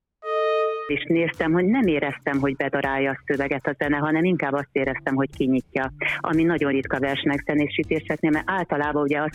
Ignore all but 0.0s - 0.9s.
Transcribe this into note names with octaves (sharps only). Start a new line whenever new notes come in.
A4 D#5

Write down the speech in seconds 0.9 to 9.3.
is néztem, hogy nem éreztem, hogy bedarálja a szöveget a zene, hanem inkább azt éreztem, hogy kinyitja, ami nagyon ritka vers megzenésítéseknél, mert általában ugye az